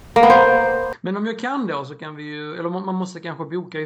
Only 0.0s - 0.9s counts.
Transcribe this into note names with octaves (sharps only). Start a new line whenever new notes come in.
A#3
B3
C5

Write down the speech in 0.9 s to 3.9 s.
Men om jag kan då så kan vi ju, eller man måste kanske boka i